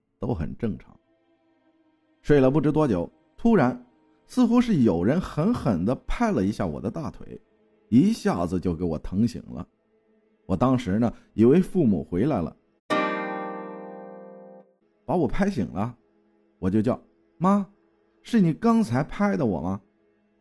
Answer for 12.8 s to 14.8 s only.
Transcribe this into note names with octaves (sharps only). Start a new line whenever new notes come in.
F3 G3 A#3 C4 D4 D#4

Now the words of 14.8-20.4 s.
把我拍醒了，我就叫妈，是你刚才拍的我吗？